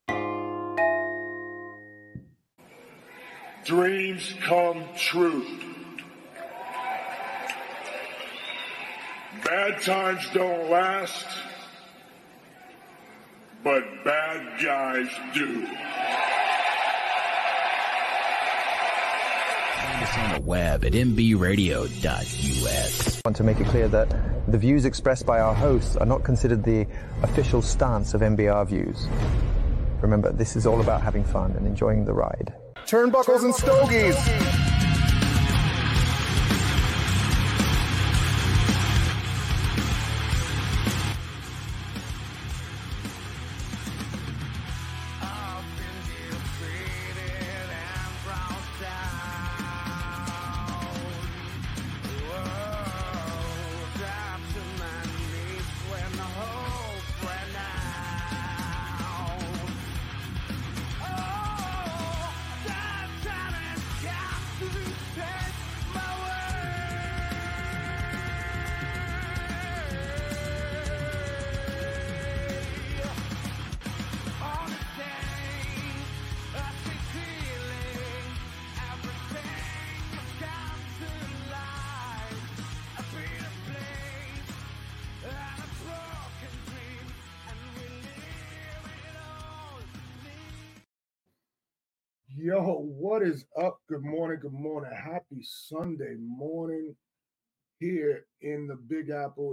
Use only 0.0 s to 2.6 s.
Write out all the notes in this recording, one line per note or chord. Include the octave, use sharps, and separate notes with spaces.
G#2 F4 D5 B6
E5 G#5 A#6 D#7